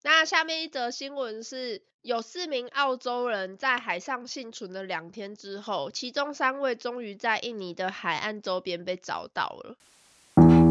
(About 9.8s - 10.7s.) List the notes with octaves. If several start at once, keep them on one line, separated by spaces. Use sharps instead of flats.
E2 E3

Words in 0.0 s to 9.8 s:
那下面一则新闻是有四名澳洲人在海上幸存了两天之后，其中三位终于在印尼的海岸周边被找到了。